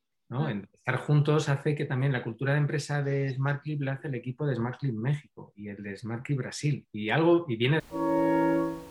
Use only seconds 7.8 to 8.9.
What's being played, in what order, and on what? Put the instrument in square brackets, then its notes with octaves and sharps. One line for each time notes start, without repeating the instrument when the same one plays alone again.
[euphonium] E3 [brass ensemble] C#4 A#4 C#5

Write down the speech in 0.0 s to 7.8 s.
¿no? Ah. estar juntos hace que también la cultura de empresa de Smart Clip la hace el equipo de Smart Clip México y el de Smart Clip Brasil y algo y viene